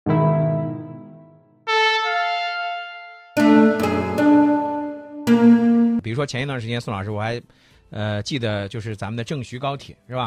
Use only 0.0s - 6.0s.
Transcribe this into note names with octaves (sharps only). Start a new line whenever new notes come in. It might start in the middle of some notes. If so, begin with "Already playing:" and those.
G#2 B2 D#3 E4
A4
F5
A3 D4
F#2 G#4
D4
A#3